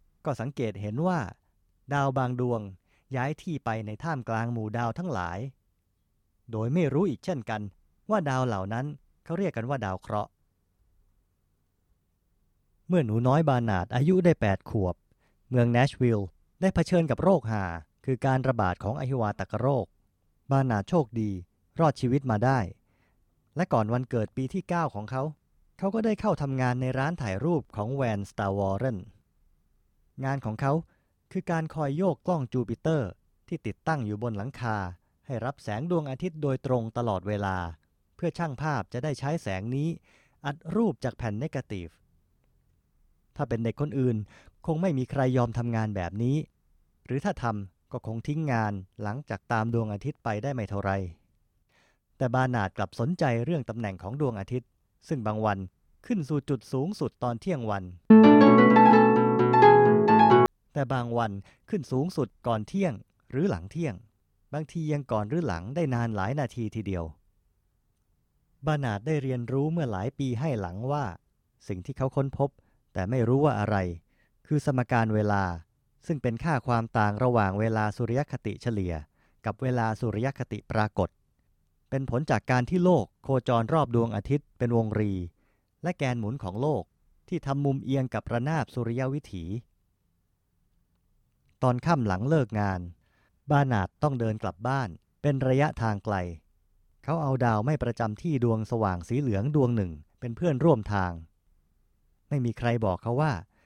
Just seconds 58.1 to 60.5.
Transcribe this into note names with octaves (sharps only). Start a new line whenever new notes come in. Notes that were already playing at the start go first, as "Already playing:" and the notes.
Already playing: A2 A3 A4
B2 D4 D5
C#4 C#5
B2
B3 B4
B2
A4 A5
G#5
B2 A4 A5
B2
B2
A5
E3 G#4 G#5
A2
A2 A5
G#5
B2 F#4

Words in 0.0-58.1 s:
ก็สังเกตเห็นว่าดาวบางดวงย้ายที่ไปในท่ามกลางหมู่ดาวทั้งหลายโดยไม่รู้อีกเช่นกันว่าดาวเหล่านั้นเขาเรียกกันว่าดาวเคราะห์ มื่อหนูน้อยบานาดอายุได้ 8 ขวบ เมืองเนชวิลล์ได้เผชิญกับโรคหาคือการระบาดของอหิวาตกโรคบานาดโชคดีรอดชีวิตมาได้ และก่อนวันเกิดปีที่ 9 ของเขา เขาก็ได้เข้าทำงานในร้านถ่ายรูปของแวนสตาร์วอร์เรนงานของเขาคือการคอยโยกกล้องจูปิเตอร์ที่ติดตั้งอยู่บนหลังคาให้รับแสงดวงอาทิตย์โดยตรงตลอดเวลาเพื่อช่างภาพจะได้ใช้แสงนี้อัดรูปจากแผ่นเนกาทีฟถ้าเป็นเด็กคนอื่นคงไม่มีใครยอมทำงานแบบนี้หรือถ้าทำก็คงทิ้งงานหลังจากตามดวงอาทิตย์ไปได้ไม่เท่าไรแต่บานาดกลับสนใจเรื่องตำแหน่งของดวงอาทิตย์ซึ่งบางวันขึ้นสู่จุดสูงสุดตอนเที่ยงวัน